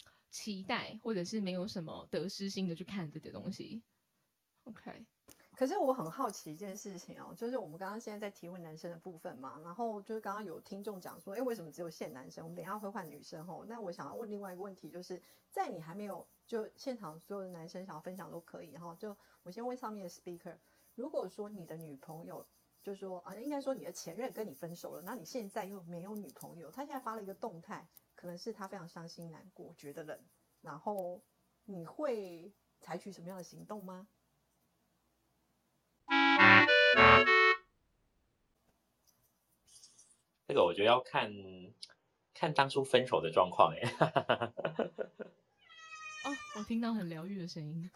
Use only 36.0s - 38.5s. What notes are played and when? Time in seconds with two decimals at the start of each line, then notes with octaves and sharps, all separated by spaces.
36.10 C#4 E4
36.37 A2 G3 D4 F#4
36.66 B4 D5
36.95 E2 B2 A3 A4 C#5
37.25 F#4 A4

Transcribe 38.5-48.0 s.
这个我觉得要看看当初分手的状况哎。哦，我听到很疗愈的声音。